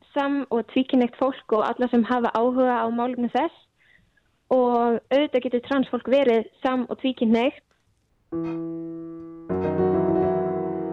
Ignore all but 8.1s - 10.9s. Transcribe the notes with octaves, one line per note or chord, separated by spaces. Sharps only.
E3
F#2 F#3
D#3 D#4
F#3 F#4
E3 E4
E4
F#4
E3 E4